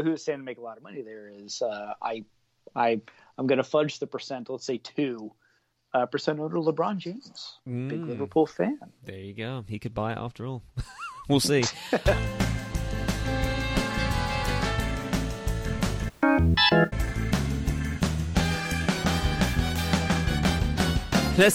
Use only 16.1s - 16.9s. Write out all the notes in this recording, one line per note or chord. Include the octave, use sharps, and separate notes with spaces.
C#4 D#4
E2
G#5 A5 B5 E6 A6
E3 G#3 F4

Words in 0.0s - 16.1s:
who's saying to make a lot of money there is uh, I, I, I'm going to fudge the percent. Let's say two uh, percent owner LeBron James, big Liverpool fan. there you go. He could buy it after all. we'll see.